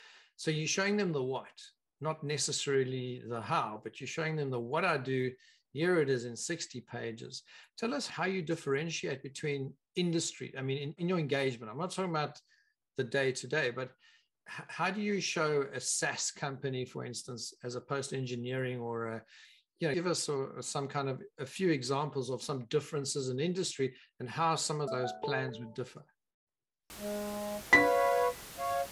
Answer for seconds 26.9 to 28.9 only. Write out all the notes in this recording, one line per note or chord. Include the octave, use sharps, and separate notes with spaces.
G#3
B4 C#5 F5 B6
C#5 F5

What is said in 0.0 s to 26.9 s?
So you're showing them the what, not necessarily the how, but you're showing them the what I do. Here it is in 60 pages. Tell us how you differentiate between industry? I mean, in, in your engagement, I'm not talking about the day to day, but h- how do you show a SaaS company, for instance, as opposed to engineering or a, you know, give us a, some kind of a few examples of some differences in industry and how some of those plans would differ.